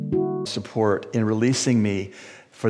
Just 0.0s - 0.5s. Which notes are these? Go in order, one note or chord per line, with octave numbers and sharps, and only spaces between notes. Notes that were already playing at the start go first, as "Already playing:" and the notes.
Already playing: D3 G3 A#3
E4 F#4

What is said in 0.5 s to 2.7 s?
support in releasing me for